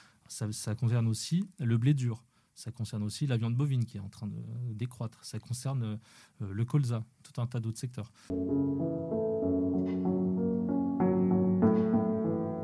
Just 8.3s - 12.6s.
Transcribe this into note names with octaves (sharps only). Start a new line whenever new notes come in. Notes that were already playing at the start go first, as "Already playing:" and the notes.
Already playing: F#2 A3
C#3
E3
A3
F#2
F#3
F#3
A#3
C#4
F#3
F#3
A2
A2
E3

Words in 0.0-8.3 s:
Ça, concerne aussi le blé dur, ça concerne aussi la viande bovine qui est en train de décroître, ça concerne euh, le colza, tout un tas d'autres secteurs.